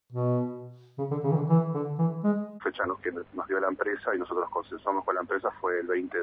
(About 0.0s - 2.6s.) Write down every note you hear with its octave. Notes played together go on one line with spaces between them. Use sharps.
B2
C#3
D3
C#3
E3
D3
E3
D3
E3
G#3